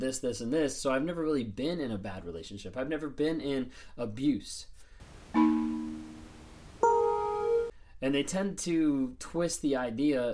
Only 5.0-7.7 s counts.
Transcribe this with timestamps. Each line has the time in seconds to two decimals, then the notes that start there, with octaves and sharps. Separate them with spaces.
5.34 A#3 D#4 B5
6.83 G#4 A#4